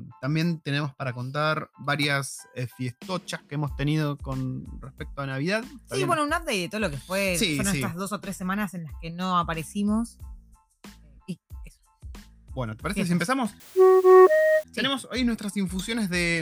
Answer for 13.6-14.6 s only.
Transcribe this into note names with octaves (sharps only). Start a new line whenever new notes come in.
F#4
F#4
D#5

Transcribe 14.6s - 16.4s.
Tenemos hoy nuestras infusiones de.